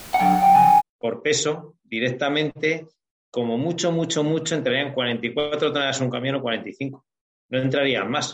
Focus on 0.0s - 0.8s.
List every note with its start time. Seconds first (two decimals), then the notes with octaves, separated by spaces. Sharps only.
0.14 F#5
0.20 F#2 D3 F#3 G5
0.32 F#5
0.43 G5
0.55 F2 C#3 G#5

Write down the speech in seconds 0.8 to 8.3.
por peso, directamente, como mucho, mucho, mucho, entrarían 44 toneladas en un camión o 45. No entrarían más.